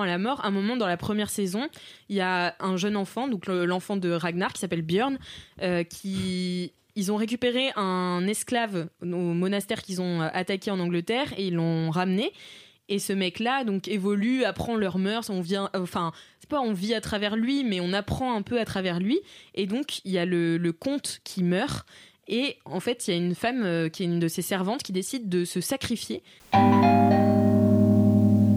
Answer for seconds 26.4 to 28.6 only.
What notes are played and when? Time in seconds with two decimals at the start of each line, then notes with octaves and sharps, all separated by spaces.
26.54 G#2 G3 B3 G5 B5
26.72 B5
26.83 F5 G#5
27.11 D#5 G5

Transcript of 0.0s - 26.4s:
à la mort. À un moment dans la première saison, il y a un jeune enfant, donc le- l'enfant de Ragnar, qui s'appelle Björn, qui ils ont récupéré un esclave au monastère qu'ils ont euh, attaqué en Angleterre et ils l'ont ramené. Et ce mec-là, donc, évolue, apprend leurs mœurs. On vient, euh, enfin, c'est pas on vit à travers lui, mais on apprend un peu à travers lui. Et donc, il y a le, le comte qui meurt. Et en fait, il y a une femme euh, qui est une de ses servantes qui décide de se sacrifier